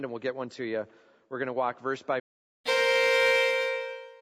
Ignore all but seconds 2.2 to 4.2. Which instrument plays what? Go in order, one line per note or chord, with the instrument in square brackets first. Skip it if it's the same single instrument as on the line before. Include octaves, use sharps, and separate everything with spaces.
[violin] A#4 C5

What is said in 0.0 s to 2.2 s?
and we'll get one to you. We're going to walk verse by